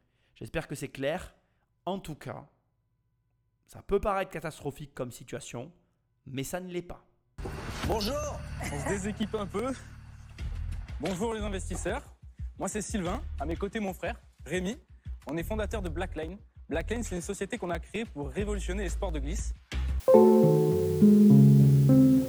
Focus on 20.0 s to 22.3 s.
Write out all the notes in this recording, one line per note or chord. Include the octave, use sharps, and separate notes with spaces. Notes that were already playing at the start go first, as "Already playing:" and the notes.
C5
A3 F#4 A4
D#3
F#2
G#3
C#3
D#2
C4